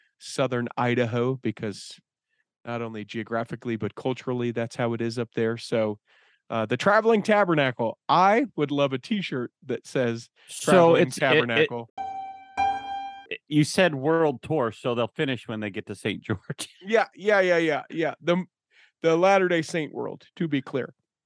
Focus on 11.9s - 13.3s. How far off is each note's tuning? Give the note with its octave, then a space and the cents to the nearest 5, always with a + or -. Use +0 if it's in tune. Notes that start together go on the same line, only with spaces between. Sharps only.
G5 -25
G5 +10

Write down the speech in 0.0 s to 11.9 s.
southern Idaho because not only geographically but culturally, that's how it is up there. So, uh, the traveling tabernacle. I would love a T-shirt that says So Traveling it's it- it- tabernacle.